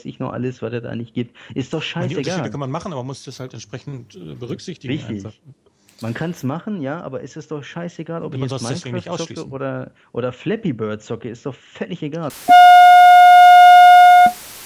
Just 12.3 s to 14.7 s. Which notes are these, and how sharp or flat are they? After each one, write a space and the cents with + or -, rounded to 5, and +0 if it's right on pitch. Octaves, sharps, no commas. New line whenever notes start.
F5 +45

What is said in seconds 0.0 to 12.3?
ich noch alles, was es da nicht gibt, ist doch scheißegal. Die Unterschiede kann man machen, aber man muss das halt entsprechend äh, berücksichtigen. Richtig. Einfach. Man kann es machen, ja, aber ist es doch scheißegal, ob ich jetzt Minecraft zocke oder, oder Flappy Bird zocke, ist doch völlig egal.